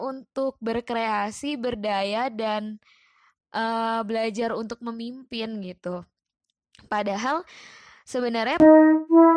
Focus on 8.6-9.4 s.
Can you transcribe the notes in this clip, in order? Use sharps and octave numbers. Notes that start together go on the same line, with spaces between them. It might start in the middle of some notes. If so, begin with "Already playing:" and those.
Already playing: D#4
E4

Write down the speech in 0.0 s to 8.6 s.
untuk berkreasi, berdaya dan uh, belajar untuk memimpin gitu. Padahal sebenarnya